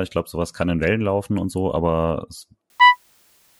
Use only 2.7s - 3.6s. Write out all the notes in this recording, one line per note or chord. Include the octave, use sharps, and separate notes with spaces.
B5